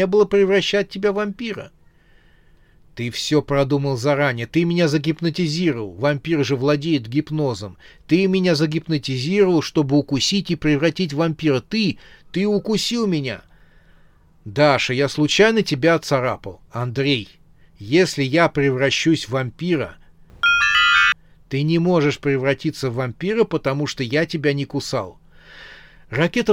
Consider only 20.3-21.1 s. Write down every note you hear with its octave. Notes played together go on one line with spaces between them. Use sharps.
F6 D#7
D6 G#6 A6 E7 G7
D#6 B6 E7 F#7
F#6 G6 C#7 D#7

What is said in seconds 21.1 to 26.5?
ты не можешь превратиться в вампира, потому что я тебя не кусал. Ракета